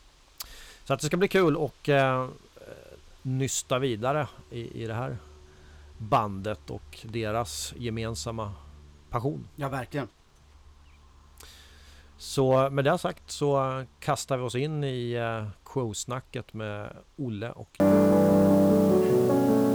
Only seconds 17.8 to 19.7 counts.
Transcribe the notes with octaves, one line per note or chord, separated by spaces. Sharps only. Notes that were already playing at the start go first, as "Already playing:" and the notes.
Already playing: G2 E3 D4
A3
E3
G2
D4
A3
F#3
B2
C#4
A3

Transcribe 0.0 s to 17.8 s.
Så att det ska bli kul och eh, eh, nysta vidare i, i det här bandet och deras gemensamma passion. Ja, verkligen. Så med det sagt så kastar vi oss in i eh, Quo-snacket med Olle och